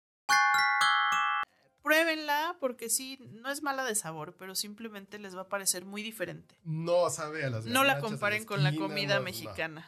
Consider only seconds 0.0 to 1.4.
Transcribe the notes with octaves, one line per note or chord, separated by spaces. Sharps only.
G#5 C#6 F#6 G6 A6 C7
F6 B6
D6 E6 F#6 G#6 G7
D6 E7